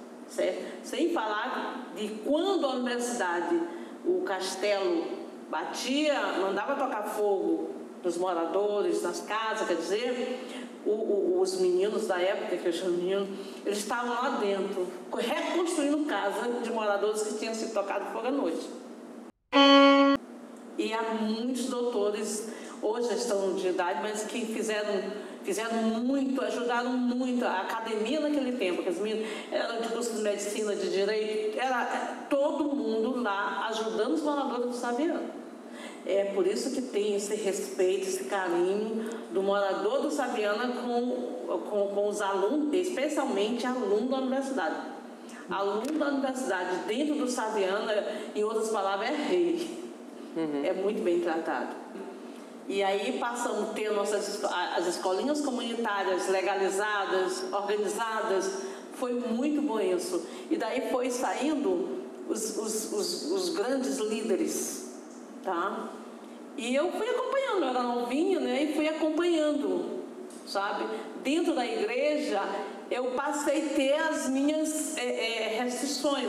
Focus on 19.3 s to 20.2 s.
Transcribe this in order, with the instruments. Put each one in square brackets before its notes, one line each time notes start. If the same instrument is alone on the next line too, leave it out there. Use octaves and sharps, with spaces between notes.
[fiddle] C#4